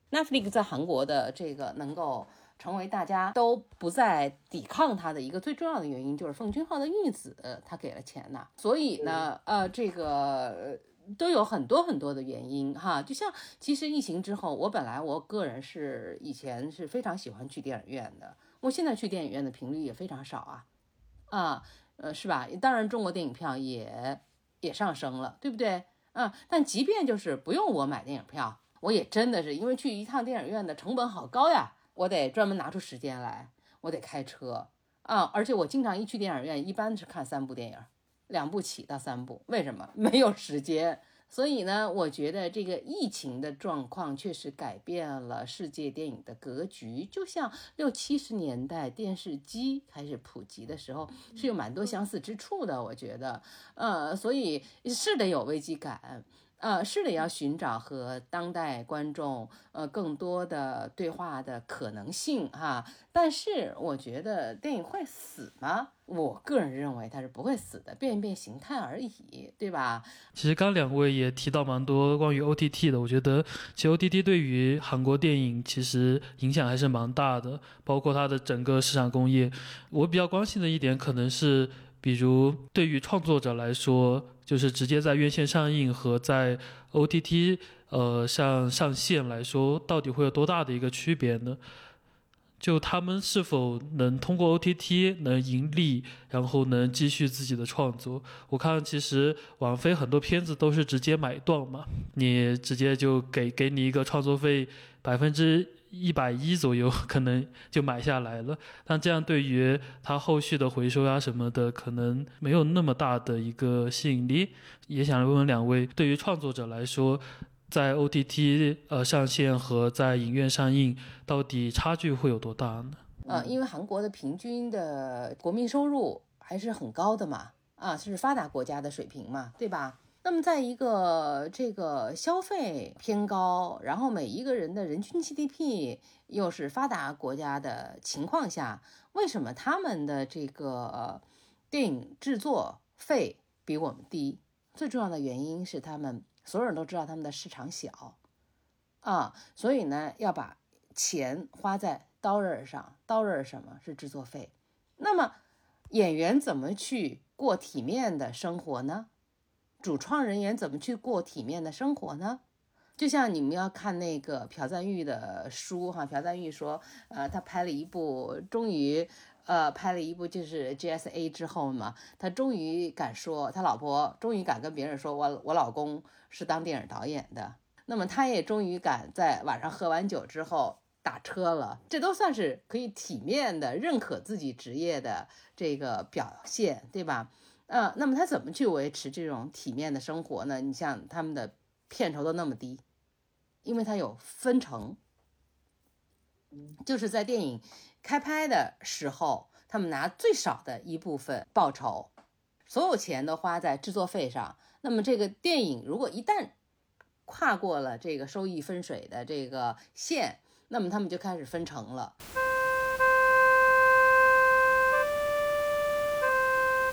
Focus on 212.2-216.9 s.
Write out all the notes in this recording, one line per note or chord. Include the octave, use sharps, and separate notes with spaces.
C5
C5
D5
C5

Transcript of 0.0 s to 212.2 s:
Netflix 在韩国的这个能够 成为大家都不再抵抗它的一个最重要的原因，就是奉俊昊的义子他给了钱呐。所以呢，呃，这个都有很多很多的原因哈。就像其实疫情之后，我本来我个人是以前是非常喜欢去电影院的，我现在去电影院的频率也非常少啊，啊，呃，是吧？当然，中国电影票也。也上升了，对不对？啊，但即便就是不用我买电影票，我也真的是因为去一趟电影院的成本好高呀，我得专门拿出时间来，我得开车啊，而且我经常一去电影院，一般是看三部电影，两部起到三部，为什么？没有时间。所以呢，我觉得这个疫情的状况确实改变了世界电影的格局。就像六七十年代电视机开始普及的时候，是有蛮多相似之处的。我觉得，呃，所以是得有危机感。呃，是的，要寻找和当代观众呃更多的对话的可能性哈。但是我觉得电影会死吗？我个人认为它是不会死的，变一变形态而已，对吧？其实刚两位也提到蛮多关于 OTT 的，我觉得 其实 OTT 对于韩国电影其实影响还是蛮大的，包括它的整个市场工业。我比较关心的一点可能是，比如对于创作者来说。就是直接在院线上映和在 OTT 呃上上线来说，到底会有多大的一个区别呢？就他们是否能通过 OTT 能盈利，然后能继续自己的创作？我看其实网飞很多片子都是直接买断嘛，你直接就给给你一个创作费百分之。一百一左右 可能就买下来了，但这样对于它后续的回收呀什么的，可能没有那么大的一个吸引力。也想问问两位，对于创作者来说，在 OTT 呃上线和在影院上映，到底差距会有多大呢？呃，因为韩国的平均的国民收入还是很高的嘛，啊，是发达国家的水平嘛，对吧？那么，在一个这个消费偏高，然后每一个人的人均 GDP 又是发达国家的情况下，为什么他们的这个 电影制作费比我们低，最重要的原因是他们所有人都知道他们的市场小啊，所以呢要把钱花在刀刃上。刀刃什么是制作费？那么演员怎么去过体面的生活呢？主创人员怎么去过体面的生活呢？就像你们要看那个朴赞玉的书哈，朴赞玉说，呃，他拍了一部，终于，呃，拍了一部就是 GSA 之后嘛，他终于敢说，他老婆终于敢跟别人说，我我老公是当电影导演的，那么他也终于敢在晚上喝完酒之后打车了，这都算是可以体面的认可自己职业的这个表现，对吧？呃，那么他怎么去维持这种体面的生活呢？你像他们的片酬都那么低。因为它有分成，就是在电影开拍的时候，他们拿最少的一部分报酬，所有钱都花在制作费上。那么这个电影如果一旦跨过了这个收益分水的这个线，那么他们就开始分成了。